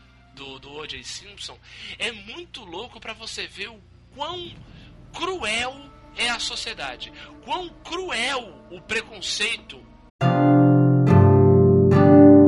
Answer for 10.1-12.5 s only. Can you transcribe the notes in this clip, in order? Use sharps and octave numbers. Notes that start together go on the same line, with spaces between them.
C3 F3 B3 D4 F5
G2 F3 A3
D3 G3 B3 D4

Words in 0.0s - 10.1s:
do, do O.J. Simpson, é muito louco para você ver o quão cruel é a sociedade, quão cruel o preconceito,